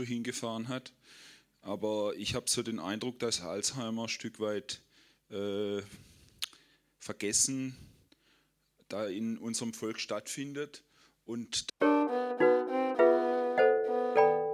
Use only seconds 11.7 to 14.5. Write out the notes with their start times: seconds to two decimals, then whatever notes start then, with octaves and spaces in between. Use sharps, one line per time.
11.81 D4 G4 A#4 C#5
12.10 B3
12.40 B3 D#4 F#4 B4
12.70 C4
12.98 B3 F4 G#4 B4 E5
13.58 A4 C5 D#5 F#5
13.87 B3
14.16 A4 D5 G5 B5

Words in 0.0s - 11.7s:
wohin gefahren hat. Aber ich habe so den Eindruck, dass Alzheimer ein Stück weit äh, vergessen da in unserem Volk stattfindet und